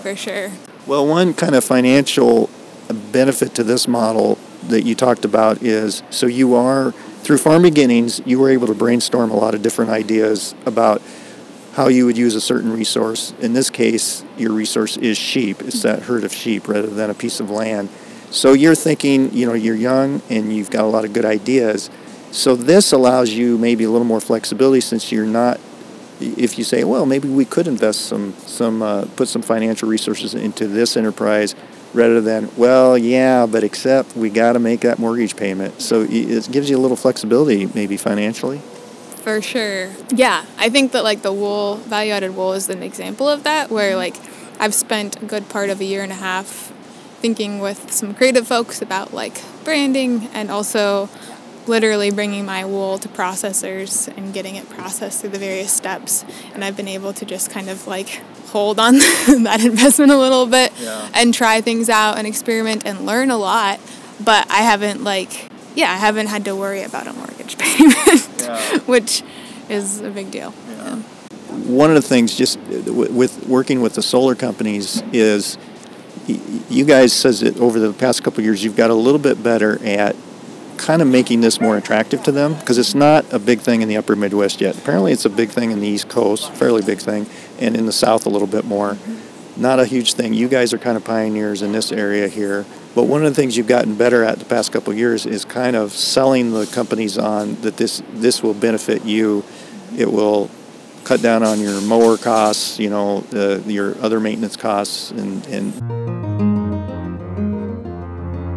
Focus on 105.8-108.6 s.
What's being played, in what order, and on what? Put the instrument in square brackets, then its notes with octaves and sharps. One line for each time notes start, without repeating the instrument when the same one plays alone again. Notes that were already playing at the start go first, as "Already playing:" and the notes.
Already playing: [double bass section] A#2
[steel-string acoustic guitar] A#4
F3
[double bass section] G#2 [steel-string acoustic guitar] D#4
[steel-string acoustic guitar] G#3
[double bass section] F#2 [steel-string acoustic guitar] D#4
[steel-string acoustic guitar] D#4
[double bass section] F2 [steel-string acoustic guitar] C4
[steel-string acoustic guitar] F3
[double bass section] F#2 [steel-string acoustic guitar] F3
[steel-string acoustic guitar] G#3
[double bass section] F#2 [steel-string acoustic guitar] A#4
[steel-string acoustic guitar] A#3
[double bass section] F2 [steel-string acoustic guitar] F4
[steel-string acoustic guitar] F3
C#3
C#4